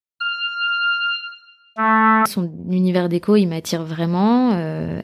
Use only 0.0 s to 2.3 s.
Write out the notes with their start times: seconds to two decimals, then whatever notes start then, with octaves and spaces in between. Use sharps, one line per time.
0.20 F6
1.77 A3